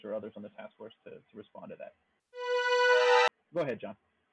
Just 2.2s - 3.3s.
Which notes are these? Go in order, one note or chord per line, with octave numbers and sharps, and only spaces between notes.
B4 F#6
D#5 G5 A5 A#5 E6 B6